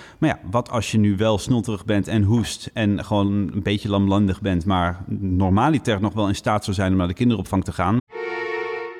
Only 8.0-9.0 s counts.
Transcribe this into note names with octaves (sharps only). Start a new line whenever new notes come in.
F4 F#4 A4 A#4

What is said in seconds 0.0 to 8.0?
Maar ja, wat als je nu wel snotterig bent en hoest... en gewoon een beetje lamlandig bent... maar normaliter nog wel in staat zou zijn om naar de kinderopvang te gaan...